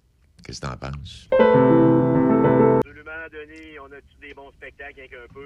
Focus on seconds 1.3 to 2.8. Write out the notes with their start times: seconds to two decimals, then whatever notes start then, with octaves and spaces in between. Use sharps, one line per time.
1.32 C5
1.39 A3 B4
1.54 C3
1.70 E3
1.84 C3
2.00 E3
2.15 C3
2.29 A3 A4
2.44 C3 B4
2.59 A3 A4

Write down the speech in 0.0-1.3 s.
Qu'est-ce que t'en penses?